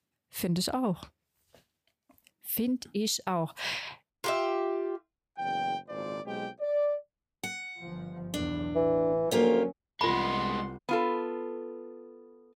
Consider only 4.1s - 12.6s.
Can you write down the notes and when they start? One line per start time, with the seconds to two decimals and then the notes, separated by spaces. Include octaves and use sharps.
4.24 F4 G4 E5
5.38 F#1 E2 G5
5.88 G#1 C#2 A#2 C5 D5
6.25 B1 G#3 C4 G4 G5
6.61 D5
7.43 F#5
7.81 G1 F3
8.34 B1 E2 A2 D4
8.75 A1 E3
9.31 D2 F3 F#3 A#3 C#4 F4 G4
10.01 C2 G#3 B3 F4 F#5 B5 C6
10.89 B3 F4 A4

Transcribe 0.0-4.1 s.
finde ich auch. Finde ich auch.